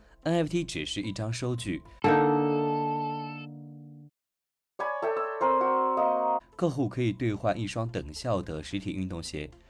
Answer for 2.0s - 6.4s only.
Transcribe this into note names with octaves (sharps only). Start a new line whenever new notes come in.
D3 A#3 D#4 A4
C#5 D5 G#5 B5
A4 E5 G5
E6
C4 A#4 C5
F#4
A#3 D#5